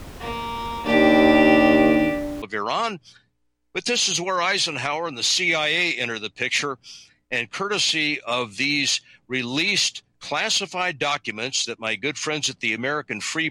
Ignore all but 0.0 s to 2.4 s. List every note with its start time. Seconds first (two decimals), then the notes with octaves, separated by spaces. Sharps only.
0.20 A#3
0.86 D#2 D4 G4